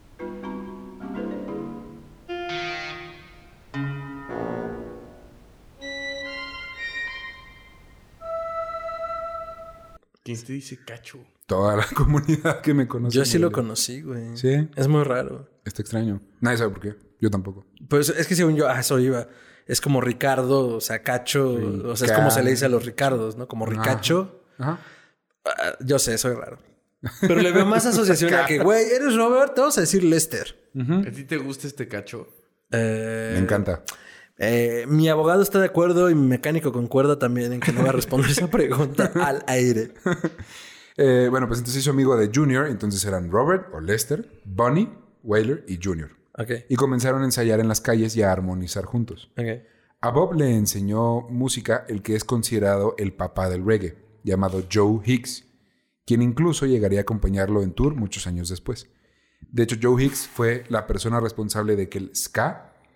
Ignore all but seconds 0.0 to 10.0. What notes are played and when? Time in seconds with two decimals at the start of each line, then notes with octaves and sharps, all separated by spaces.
0.19 G3 B3 D#4 F4 B4
0.43 G3 C4 F#4 A#5 B5
1.00 G3 A#3 C4 C#4 F#4 G4
1.14 G3 D4 E4 A4 B4 C5
1.31 D5
1.48 D3 A#3 E4 G#4 B5
2.29 F4
2.50 D#3
3.74 C#3
4.29 A#1 B2
5.78 C#4 B6
6.25 C6 F6
6.74 A#6 D7
7.10 C6
8.21 E5 E6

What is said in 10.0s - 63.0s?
¿Quién te dice cacho? Toda la comunidad que me conoce. Yo sí lo conocí, güey. Sí. Es muy raro. Está extraño. Nadie sabe por qué. Yo tampoco. Pues es que según yo, ah, eso iba. Es como Ricardo, o sea, Cacho. O sea, es como se le dice a los Ricardos, ¿no? Como Ricacho. Ajá. Ah, yo sé, soy raro. Pero le veo más asociación a que, güey, eres Robert, te vamos a decir Lester. ¿A ti te gusta este cacho? Eh, Me encanta. Eh, mi abogado está de acuerdo y mi mecánico concuerda también en que no va a responder esa pregunta al aire. Eh, bueno, pues entonces hizo amigo de Junior, entonces eran Robert o Lester, Bonnie, Whaler y Junior. Y comenzaron a ensayar en las calles y a armonizar juntos. A Bob le enseñó música el que es considerado el papá del reggae, llamado Joe Hicks, quien incluso llegaría a acompañarlo en tour muchos años después. De hecho, Joe Hicks fue la persona responsable de que el ska